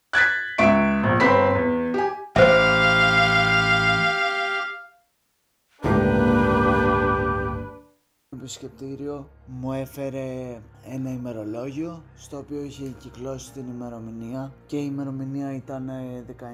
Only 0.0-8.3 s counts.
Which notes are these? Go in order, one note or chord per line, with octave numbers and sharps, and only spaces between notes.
F#6 G#6 A6 B6
C#2 E5 C#6 D7
A#1
G1 C4 B5 B6
E2
G4 G#5
A1 G4 C5 E5 F5
G1 C#2 A2 A#3 D4 G4 B4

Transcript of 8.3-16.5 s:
επισκεπτήριο μου έφερε ένα ημερολόγιο στο οποίο είχε κυκλώσει την ημερομηνία. Και η ημερομηνία ήταν 19